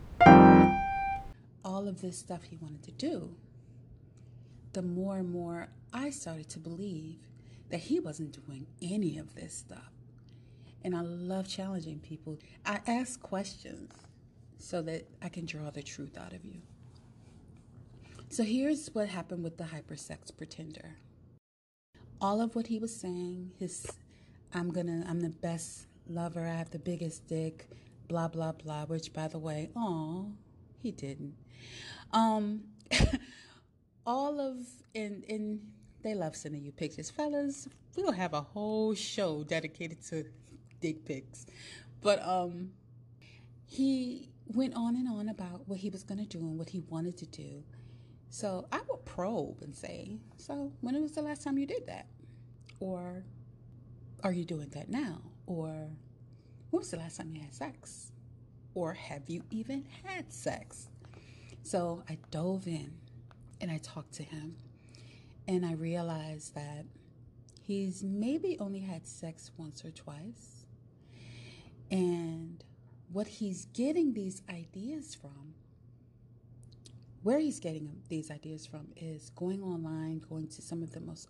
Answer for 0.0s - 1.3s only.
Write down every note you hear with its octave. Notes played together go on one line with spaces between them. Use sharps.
F5
F2 D#3 G3 C4 G5